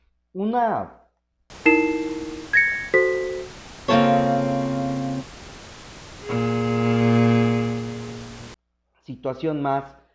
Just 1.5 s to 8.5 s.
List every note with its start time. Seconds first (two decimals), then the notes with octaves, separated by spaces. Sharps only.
1.66 D#4 E4 A#4 C7 E7
2.53 G#6 A#6 C#7
2.94 F#4 A4 C5 B6
3.88 C#3 A#3 C4 F4 A4 C#5
6.25 A#2 G#4